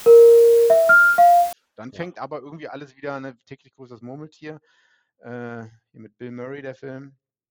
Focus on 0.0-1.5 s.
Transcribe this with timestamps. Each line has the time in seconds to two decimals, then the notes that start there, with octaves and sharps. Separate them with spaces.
0.06 A#4
0.70 E5
0.89 F6
1.18 F5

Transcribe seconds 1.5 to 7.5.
dann fängt ja. aber irgendwie alles wieder, ne, täglich größtes Murmeltier, äh, hier mit Bill Murray, der Film.